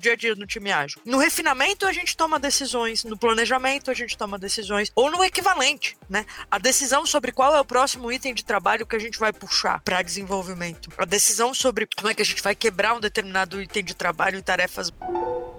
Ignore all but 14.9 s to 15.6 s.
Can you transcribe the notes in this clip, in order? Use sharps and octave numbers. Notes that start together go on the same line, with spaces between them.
F#5
F4
A5
B4